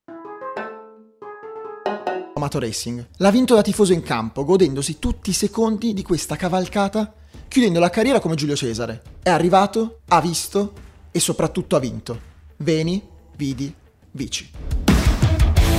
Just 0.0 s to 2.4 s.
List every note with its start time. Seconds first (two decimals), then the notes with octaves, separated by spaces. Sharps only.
0.08 E4
0.25 G#4
0.41 C5
0.56 A3 A4
1.22 G#4
1.43 A4
1.56 A4
1.65 G#4
1.86 G#3 G#4
2.00 F#4
2.07 F#3
2.13 E4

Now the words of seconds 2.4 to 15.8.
amato racing. L'ha vinto da tifoso in campo, godendosi tutti i secondi di questa cavalcata chiudendo la carriera come Giulio Cesare. È arrivato, ha visto e soprattutto ha vinto. Veni, vidi, vici.